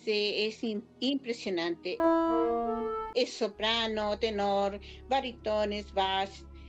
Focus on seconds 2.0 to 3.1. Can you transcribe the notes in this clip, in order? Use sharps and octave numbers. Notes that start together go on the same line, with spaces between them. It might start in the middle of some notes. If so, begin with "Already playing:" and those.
Already playing: E4
A#3
A4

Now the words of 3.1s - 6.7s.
Es soprano, tenor, baritones, bass.